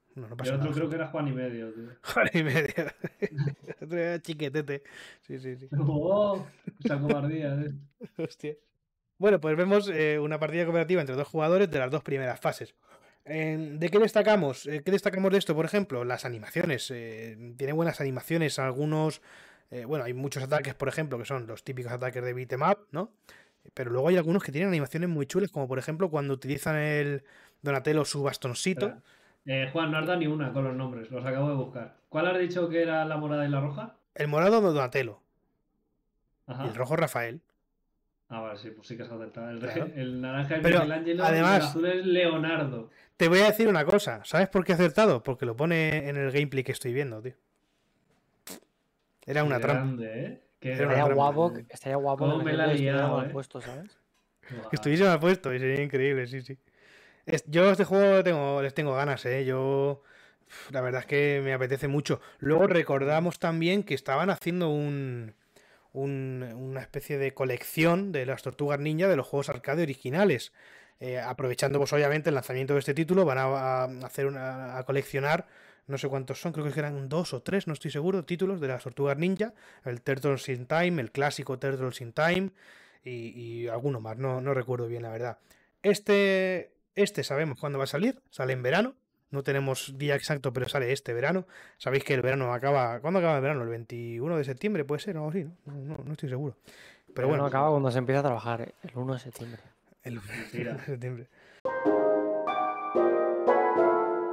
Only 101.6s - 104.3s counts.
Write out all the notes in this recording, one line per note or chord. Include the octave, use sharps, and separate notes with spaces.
C5 A#5
D#4 G4 G#4 C5 F5
F#5 G5 C#6 D6
F4 G4 A#4 C5 D5 D#5
A4 B4 C#5 F#5 G#5 B5
F4 A4 E5 F5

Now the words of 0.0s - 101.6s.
No, no pasa el otro nada. creo que era Juan y medio, tío. Juan y medio. El otro era chiquetete. Sí, sí, sí. ¡Oh! Esa cobardía, eh. Hostia. Bueno, pues vemos eh, una partida cooperativa entre dos jugadores de las dos primeras fases. Eh, ¿De qué destacamos? Eh, ¿Qué destacamos de esto? Por ejemplo, las animaciones. Eh, tiene buenas animaciones. Algunos. eh, bueno, hay muchos ataques, por ejemplo, que son los típicos ataques de beat'em up, ¿no? Pero luego hay algunos que tienen animaciones muy chulas, como por ejemplo cuando utilizan el Donatello su bastoncito. Juan, no has dado ni una con los nombres, los acabo de buscar. ¿Cuál has dicho que era la morada y la roja? El morado Donatello. Ajá. Y el rojo Rafael. Ah, vale, sí, pues sí que se acertado. El, Claro. el naranja es Pero, Michelangelo y además- el azul es Leonardo. Te voy a decir una cosa. ¿Sabes por qué he acertado? Porque lo pone en el gameplay que estoy viendo, tío. Era una Qué trampa. grande, ¿eh? Qué Era una Estaría trampa. guapo, estaría guapo ¿Cómo que me la he liado, eh? puesto, ¿sabes? Guau. Que estuviese mal puesto y sería increíble, sí, sí. Es- yo a este juego tengo, les tengo ganas, ¿eh? Yo. La verdad es que me apetece mucho. Luego recordamos también que estaban haciendo un, un- una especie de colección de las tortugas ninja de los juegos arcade originales. Eh, aprovechando, pues obviamente, el lanzamiento de este título, van a, a hacer una, a coleccionar, no sé cuántos son, creo que eran dos o tres, no estoy seguro, títulos de las tortugas ninja. El Turtles in Time, el clásico Turtles in Time y, y alguno más, no, no recuerdo bien la verdad. Este, este sabemos cuándo va a salir, sale en verano. No tenemos día exacto, pero sale este verano. Sabéis que el verano acaba. ¿Cuándo acaba el verano? ¿El 21 de septiembre? Puede ser, o algo así, ¿no? No, no- no estoy seguro. Pero bueno, no acaba cuando se empieza a trabajar, eh, el 1 de septiembre. el de septiembre.